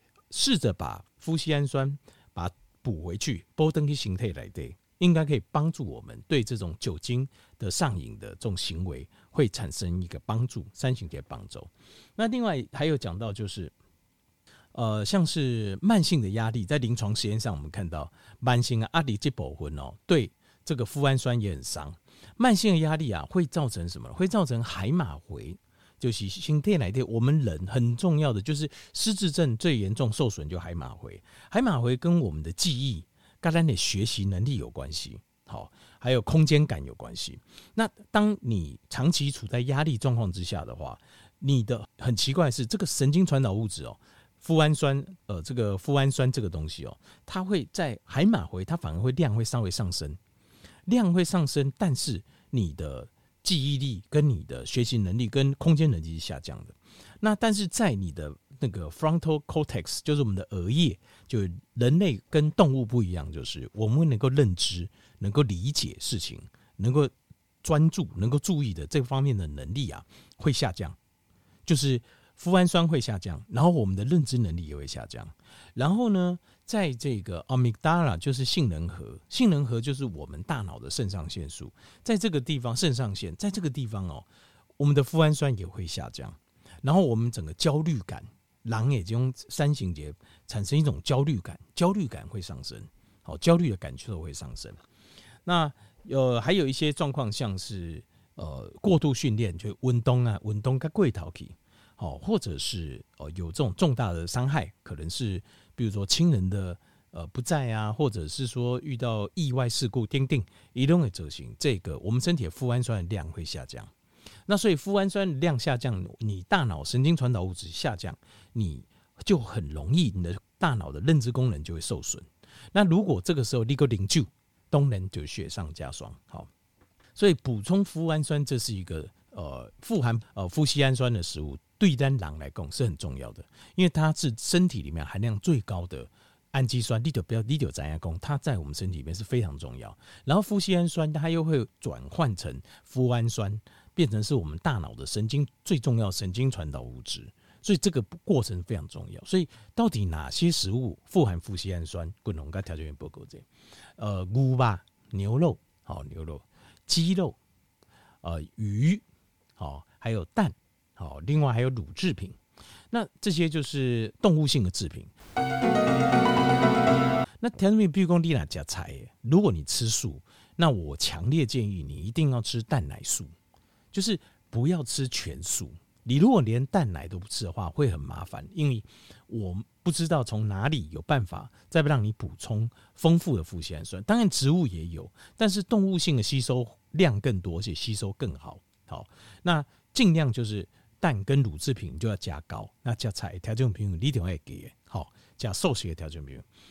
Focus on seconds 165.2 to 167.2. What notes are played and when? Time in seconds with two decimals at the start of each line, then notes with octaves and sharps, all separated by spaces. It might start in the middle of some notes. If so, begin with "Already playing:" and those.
165.37 C2 F#5
165.50 F5
165.62 B2 F#3 A3 F5
165.75 D#5
165.87 C2 F5
166.00 F5
166.12 B2 F#3 A3 F#5
166.25 B5
166.37 C2 B5
166.49 F#5
166.62 B2 F#3 A3 E5
166.75 F5
166.87 C2 E5